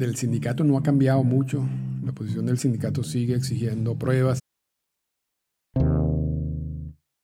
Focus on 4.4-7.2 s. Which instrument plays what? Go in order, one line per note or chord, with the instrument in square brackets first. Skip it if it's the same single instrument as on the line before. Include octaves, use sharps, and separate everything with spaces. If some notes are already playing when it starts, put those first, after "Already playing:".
[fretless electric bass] D#2 C3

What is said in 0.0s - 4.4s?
del sindicato no ha cambiado mucho. La posición del sindicato sigue exigiendo pruebas,